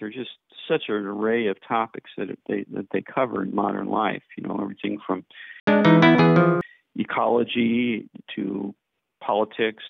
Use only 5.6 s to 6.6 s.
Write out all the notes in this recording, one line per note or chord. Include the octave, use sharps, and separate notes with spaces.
G#3 D4
E3 D#4
B3 E4
E3 G#4
F3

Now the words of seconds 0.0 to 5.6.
there's just such an array of topics that they that they cover in modern life. You know, everything from